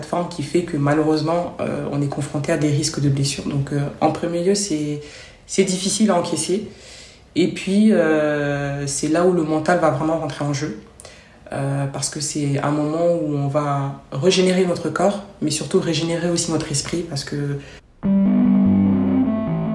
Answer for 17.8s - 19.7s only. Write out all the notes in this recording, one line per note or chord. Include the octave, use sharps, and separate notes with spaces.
G3
B3
G3
G2
C4
C4
A3
E3